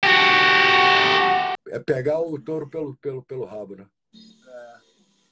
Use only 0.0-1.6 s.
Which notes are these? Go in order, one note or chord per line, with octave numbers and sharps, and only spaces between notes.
F#4 G4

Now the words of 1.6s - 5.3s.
é pegar o touro pelo, pelo, pelo rabo, né?